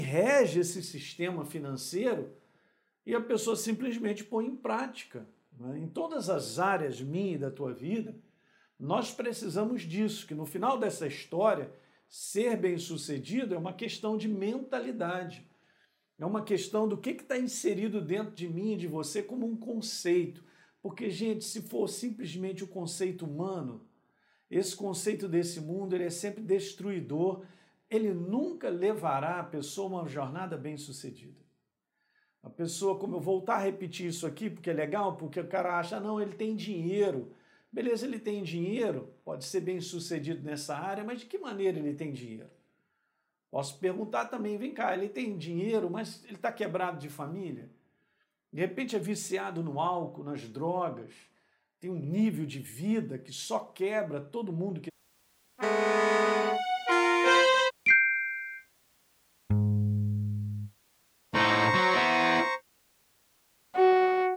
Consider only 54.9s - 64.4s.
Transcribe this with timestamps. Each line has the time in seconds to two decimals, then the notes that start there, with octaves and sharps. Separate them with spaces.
55.61 G#3 A3 B3
56.28 F#5
56.88 F4 A#4
57.27 C5 B5
57.86 G6 C7 D7
59.50 G#2
61.34 A2 D#4 C5 A#5 C#6
61.74 F#3
61.94 B3 E4
63.76 F#4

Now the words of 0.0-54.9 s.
rege esse sistema financeiro e a pessoa simplesmente põe em prática. Né? Em todas as áreas minha e da tua vida, nós precisamos disso, que no final dessa história, ser bem-sucedido é uma questão de mentalidade. É uma questão do que está inserido dentro de mim e de você como um conceito. Porque, gente, se for simplesmente o conceito humano, esse conceito desse mundo ele é sempre destruidor, ele nunca levará a pessoa a uma jornada bem sucedida. A pessoa, como eu voltar a repetir isso aqui, porque é legal, porque o cara acha, não, ele tem dinheiro. Beleza, ele tem dinheiro, pode ser bem sucedido nessa área, mas de que maneira ele tem dinheiro? Posso perguntar também, vem cá, ele tem dinheiro, mas ele está quebrado de família? De repente é viciado no álcool, nas drogas, tem um nível de vida que só quebra todo mundo que